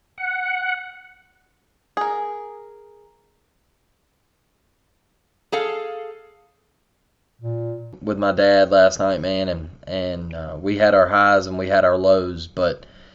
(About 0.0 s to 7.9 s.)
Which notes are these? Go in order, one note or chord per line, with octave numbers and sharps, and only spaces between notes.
F#5
G#4 A#4
G#4 A4 F5
A#2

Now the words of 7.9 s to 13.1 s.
with, with my dad last night, man, and and uh, we had our highs and we had our lows, but